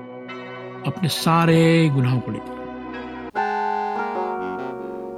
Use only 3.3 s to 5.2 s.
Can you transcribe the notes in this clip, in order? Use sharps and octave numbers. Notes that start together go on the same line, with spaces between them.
G#3 F#5 G5 A5
A#3 A#4
F#3
F#2
C3
C#2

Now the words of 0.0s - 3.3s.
अपने सारे गुनाहों को लेकर।